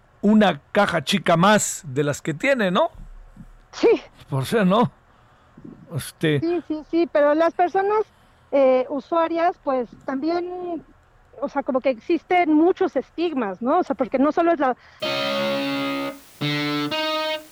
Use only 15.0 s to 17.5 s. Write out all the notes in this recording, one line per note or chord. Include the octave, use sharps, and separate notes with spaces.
C#4 D#5
D3
D#4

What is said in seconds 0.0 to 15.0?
una caja chica más de las que tiene, ¿no? Sí, Por ser, ¿no? Este, Sí, sí, sí, pero las personas eh, usuarias, pues también, o sea, como que existen muchos estigmas, ¿no? O sea, porque no solo es la